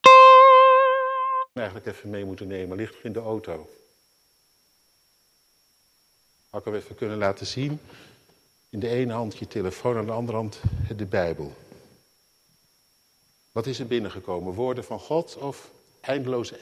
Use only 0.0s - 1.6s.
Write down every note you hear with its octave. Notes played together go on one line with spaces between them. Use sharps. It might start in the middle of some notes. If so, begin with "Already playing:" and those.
C5